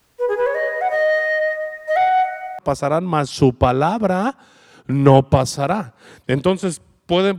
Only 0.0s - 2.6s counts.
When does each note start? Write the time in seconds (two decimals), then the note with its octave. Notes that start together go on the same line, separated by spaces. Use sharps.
0.19 B4
0.28 G#4
0.37 B4
0.46 C#5
0.55 D#5
0.81 F#5
0.90 D#5
1.88 D#5
1.96 F#5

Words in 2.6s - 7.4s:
pasarán, mas su palabra no pasará. Entonces pueden